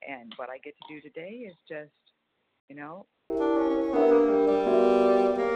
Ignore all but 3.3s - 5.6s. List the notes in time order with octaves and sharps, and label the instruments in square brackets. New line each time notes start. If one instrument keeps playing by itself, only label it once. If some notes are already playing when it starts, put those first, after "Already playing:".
Already playing: [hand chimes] E4 G4 A#4 E5 G5
[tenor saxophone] D4
C#4
C#4
C#4
[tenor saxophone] B3 [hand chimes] D4 G4 A#4 E5 G5
[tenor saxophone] A#3
G3
G3
[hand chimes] B3 F#4 A#4 E5
[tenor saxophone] A#3 [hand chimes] G4 C#5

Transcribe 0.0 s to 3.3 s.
And what I get to do today is just, you know,